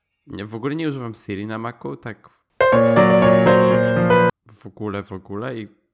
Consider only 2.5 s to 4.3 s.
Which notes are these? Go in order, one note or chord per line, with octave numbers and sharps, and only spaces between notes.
C5
A#2 C#5
F#3 D5
D5
A#2 C#5
F#3 C5
A#2
F3
B4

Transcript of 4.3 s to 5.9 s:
w ogóle, w ogóle i